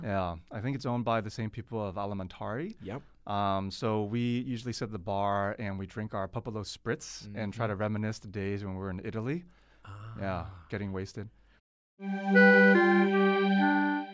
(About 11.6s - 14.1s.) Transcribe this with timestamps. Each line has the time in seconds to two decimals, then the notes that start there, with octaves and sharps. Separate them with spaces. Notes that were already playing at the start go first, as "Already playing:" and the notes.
11.97 G3 G5
12.35 B4
12.74 F4
13.12 G4
13.59 D4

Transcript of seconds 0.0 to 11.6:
Yeah, I think it's owned by the same people of Alimentari. Yep. Um, so we usually sit at the bar and we drink our Popolo Spritz and try to reminisce the days when we were in Italy. Ah. Yeah, getting wasted.